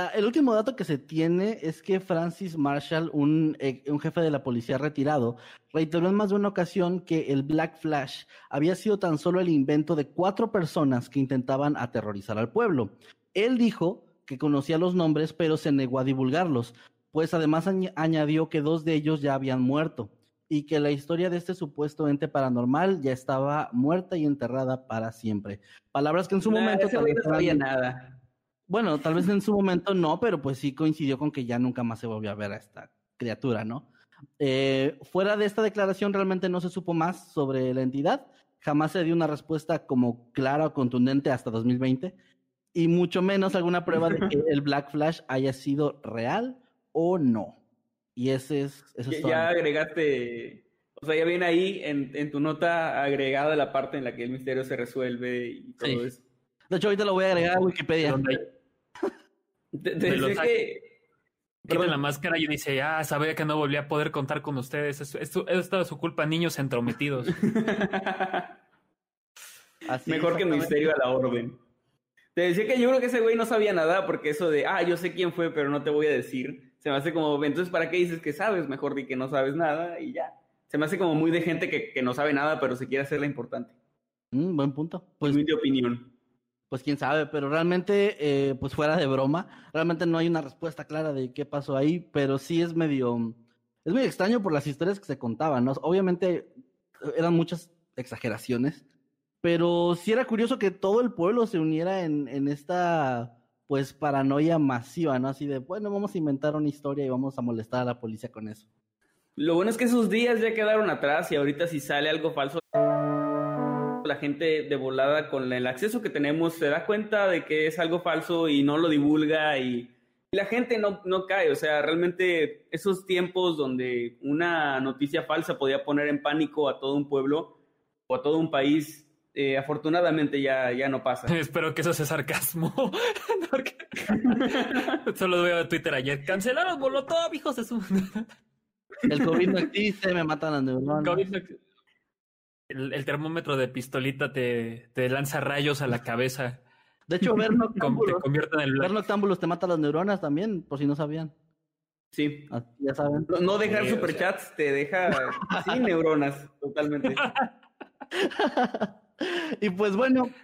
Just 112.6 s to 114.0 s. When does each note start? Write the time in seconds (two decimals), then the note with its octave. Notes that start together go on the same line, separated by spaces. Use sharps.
112.74 D3 D#5 E5
113.57 B3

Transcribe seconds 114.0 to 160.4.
la gente de volada con el acceso que tenemos se da cuenta de que es algo falso y no lo divulga y, la gente no, no cae. O sea, realmente esos tiempos donde una noticia falsa podía poner en pánico a todo un pueblo o a todo un país, eh, afortunadamente ya, ya no pasa. Espero que eso sea sarcasmo. Porque... Solo veo a Twitter ayer. Cancelaron Molotov, hijos de su. el COVID no existe, me matan las neuronas. El, el, termómetro de pistolita te, te, lanza rayos a la cabeza. De hecho, ver noctámbulos, te, en ver noctámbulos te mata las neuronas también, por si no sabían. Sí. Así, ya saben. No, dejar superchats te deja sin neuronas, totalmente. y pues bueno.